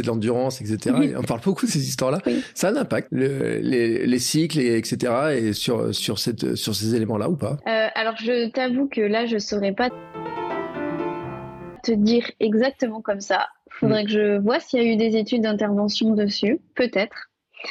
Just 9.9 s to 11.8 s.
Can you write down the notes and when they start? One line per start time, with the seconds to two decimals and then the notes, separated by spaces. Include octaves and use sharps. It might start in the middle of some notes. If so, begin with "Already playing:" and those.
Already playing: E3 A4 C5
10.14 E3 A4
10.26 A#4
10.36 F4 A4
10.50 F2 E4 G4
10.74 D4 F4
10.87 E3
10.99 F4 A4
11.23 C2
11.60 F3